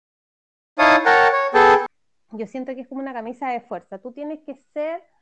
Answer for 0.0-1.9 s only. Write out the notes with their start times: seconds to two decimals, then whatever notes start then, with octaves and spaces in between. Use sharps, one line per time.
0.79 D#4 E4 C#5 F5 A5 D#6
1.06 A#4 C#5 F#5 G5 A5 A#5
1.33 C#5
1.54 B3 G#4 A4 G5 A5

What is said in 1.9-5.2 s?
yo siento que es como una camisa de fuerza. Tú tienes que ser